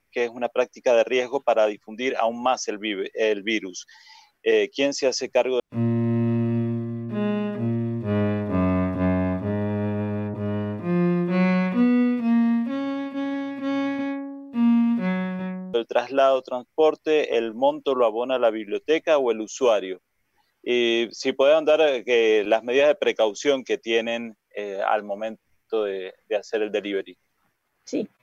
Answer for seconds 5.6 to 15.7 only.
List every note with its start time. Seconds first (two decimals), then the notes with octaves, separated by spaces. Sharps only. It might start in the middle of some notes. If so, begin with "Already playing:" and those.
5.73 A#2
7.11 G#3
7.58 A#2
8.05 G#2
8.51 F#2
8.98 F#2
9.43 G#2
10.37 G#2
10.83 F3
11.30 F#3
11.75 B3
12.22 A#3
12.69 C#4
13.14 C#4
13.61 C#4
14.54 A#3
15.00 F#3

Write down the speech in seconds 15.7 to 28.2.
del traslado, transporte, el monto lo abona la biblioteca o el usuario. Y si pueden dar eh, las medidas de precaución que tienen eh, al momento de, hacer el delivery. Sí,